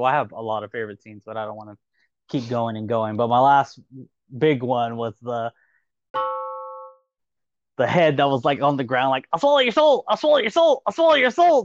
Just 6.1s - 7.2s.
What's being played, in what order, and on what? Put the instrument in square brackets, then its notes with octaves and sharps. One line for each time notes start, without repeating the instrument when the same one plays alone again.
[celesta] C5 A5 C#6 E6